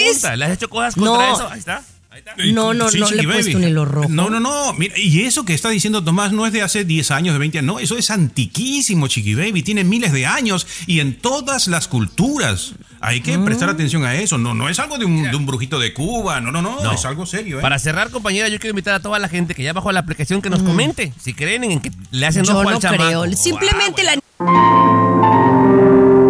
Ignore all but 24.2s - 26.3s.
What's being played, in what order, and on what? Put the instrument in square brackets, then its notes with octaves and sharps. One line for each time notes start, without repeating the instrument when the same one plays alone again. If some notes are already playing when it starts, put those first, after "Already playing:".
[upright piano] F3
C6
A2 A#5
C6
C4
A2
F3
A2
A5
C3 A#5
F2
G3
F2
C3